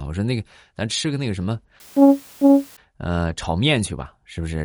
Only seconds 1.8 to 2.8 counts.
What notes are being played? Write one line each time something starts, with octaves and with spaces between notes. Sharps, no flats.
C#4
C#4